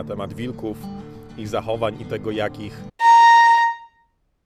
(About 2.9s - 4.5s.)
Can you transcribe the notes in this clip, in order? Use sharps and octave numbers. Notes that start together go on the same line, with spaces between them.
A#5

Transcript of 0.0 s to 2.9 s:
temat wilków, ich zachowań i tego, jakich